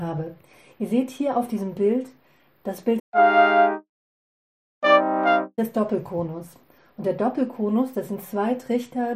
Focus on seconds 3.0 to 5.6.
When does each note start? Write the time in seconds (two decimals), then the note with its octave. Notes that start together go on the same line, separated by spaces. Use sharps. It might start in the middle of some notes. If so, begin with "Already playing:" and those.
3.15 G#3 D#4 G4 F5
4.84 G3 C4 D#4 G4 D5
5.25 F5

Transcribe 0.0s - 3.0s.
habe. Ihr seht hier auf diesem Bild das Bild